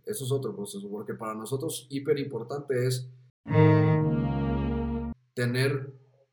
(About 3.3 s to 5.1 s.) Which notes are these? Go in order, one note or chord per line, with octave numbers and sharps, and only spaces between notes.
A2 D#3
C#2 A#3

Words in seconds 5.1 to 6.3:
tener